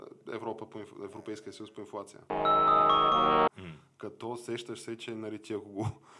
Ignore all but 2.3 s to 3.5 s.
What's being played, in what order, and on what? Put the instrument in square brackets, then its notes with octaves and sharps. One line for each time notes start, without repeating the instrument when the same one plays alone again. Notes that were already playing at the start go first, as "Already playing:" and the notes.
Already playing: [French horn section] F#2 D#3 G#3
[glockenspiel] E6
D#6
C#6
[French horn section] D#2 D#3 F#3 A#3 [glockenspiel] C#6